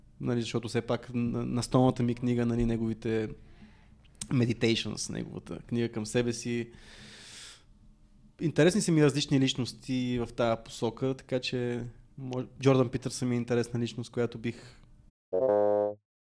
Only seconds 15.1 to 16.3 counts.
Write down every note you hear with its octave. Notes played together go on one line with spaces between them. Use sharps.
F#2
C3
G#2